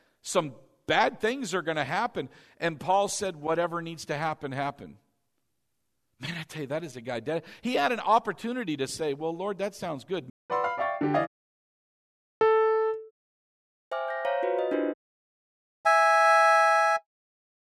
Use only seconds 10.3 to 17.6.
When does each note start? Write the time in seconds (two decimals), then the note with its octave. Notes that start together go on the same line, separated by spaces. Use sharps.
10.50 B4 D5 F#5 B5 C6 E6
10.64 F5 B5 F6 C7
10.77 D5 E5 F5 G5 C#6 A6
11.01 D3 G4
11.14 E3 E4 D5 D#5 F5 G#6
12.41 A4
13.91 C5 E5 G5 G#5 D6 F6
14.08 G6 A#6
14.25 C5 C#5 F5 A#5
14.43 F4 F#4 B4
14.59 B4 D#5
14.71 D4 E4 F4 G4 A#4 C5
15.86 E5 G#5